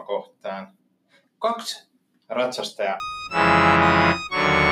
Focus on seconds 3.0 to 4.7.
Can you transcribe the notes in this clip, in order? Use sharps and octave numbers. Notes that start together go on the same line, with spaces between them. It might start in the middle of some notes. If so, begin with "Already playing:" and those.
Already playing: D#6
F2 C#3 E3 G#3 E6
D#6
D#2 D3 F#3 C#6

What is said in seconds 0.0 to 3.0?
kohtaan. Kaksi ratsastajaa